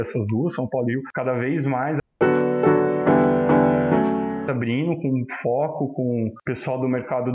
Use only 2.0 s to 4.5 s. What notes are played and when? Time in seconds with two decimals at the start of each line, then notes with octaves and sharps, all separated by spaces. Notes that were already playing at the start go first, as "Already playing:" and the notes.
2.21 D3 F#3 B3 F#4 A4
2.63 D3 F#3 B3 F#4 A4
3.06 E2 D3 G3 B3 E4
3.49 E2 D3 G3 B3 E4
3.92 F#3 A3 C#4